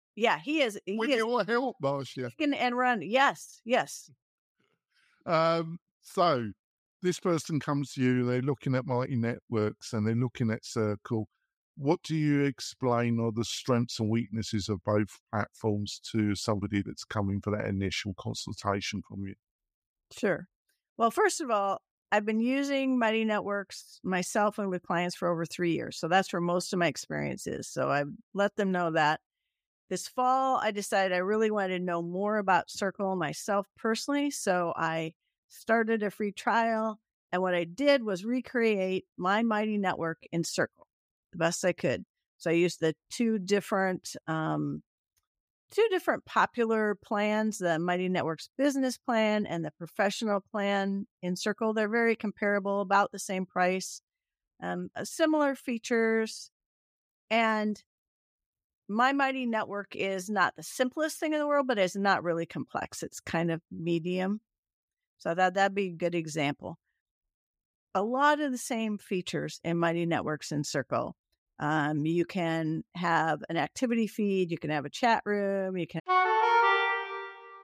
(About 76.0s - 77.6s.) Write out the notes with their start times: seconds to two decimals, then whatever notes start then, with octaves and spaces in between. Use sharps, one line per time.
76.08 F#4
76.25 A4
76.41 A#4
76.62 G4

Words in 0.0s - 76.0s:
Yeah, he is. He With is, your help, Marcia. Can and run. Yes, yes. Um, so this person comes to you, they're looking at Mighty Networks and they're looking at Circle. What do you explain are the strengths and weaknesses of both platforms to somebody that's coming for that initial consultation from you? Sure. Well, first of all, I've been using Mighty Networks myself and with clients for over three years. So that's where most of my experience is. So I let them know that. This fall, I decided I really wanted to know more about Circle myself personally. So I started a free trial. And what I did was recreate my Mighty Network in Circle the best I could. So I used the two different um, two different popular plans, the Mighty Networks business plan and the professional plan in Circle. They're very comparable, about the same price, um, uh, similar features. And my Mighty Network is not the simplest thing in the world, but it's not really complex. It's kind of medium. So that, that'd be a good example. A lot of the same features in Mighty Networks in Circle. Um, you can have an activity feed, you can have a chat room, you can